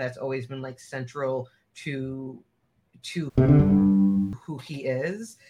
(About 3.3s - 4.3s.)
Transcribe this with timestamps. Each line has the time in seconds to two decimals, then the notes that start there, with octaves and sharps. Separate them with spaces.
3.38 C3
3.48 D3
3.59 G2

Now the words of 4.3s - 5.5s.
who he is.